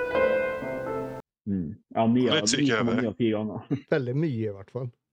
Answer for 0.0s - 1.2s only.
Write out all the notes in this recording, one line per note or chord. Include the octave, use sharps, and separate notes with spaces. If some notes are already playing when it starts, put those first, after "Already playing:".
Already playing: B4
B4
A3 C5
C3
A4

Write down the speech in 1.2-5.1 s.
Mm. Ja, ni av ti ganger. Veldig mye, i hvert fall.